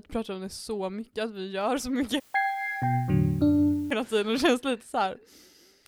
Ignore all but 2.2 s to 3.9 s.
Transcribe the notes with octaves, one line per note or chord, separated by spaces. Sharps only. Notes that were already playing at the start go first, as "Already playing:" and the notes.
G5 G#6 C7
B2 G5
E2 A2 D3 F#3
F#2 D4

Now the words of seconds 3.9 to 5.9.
hela tiden och det känns lite så här